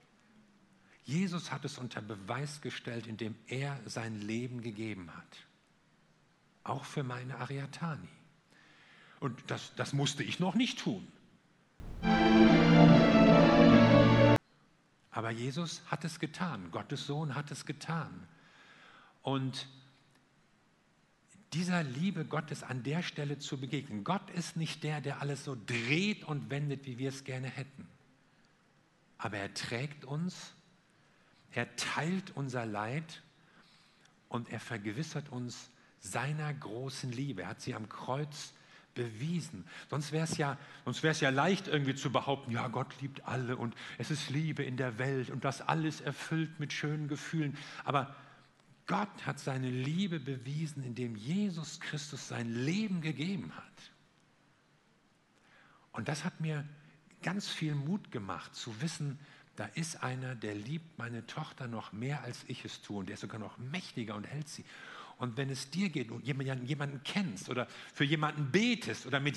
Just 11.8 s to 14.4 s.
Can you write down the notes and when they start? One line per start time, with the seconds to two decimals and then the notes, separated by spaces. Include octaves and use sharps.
12.01 F3 A3 E4 G5
12.42 E3 A#3 D4 F5
12.84 C#3 F3 A3 E5
13.26 E3 A#3 C#4 E4 D5
13.67 A#2 A3 D4 C#5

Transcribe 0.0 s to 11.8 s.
Jesus hat es unter Beweis gestellt, indem er sein Leben gegeben hat. Auch für meine Aryatani. Und das, das musste ich noch nicht tun.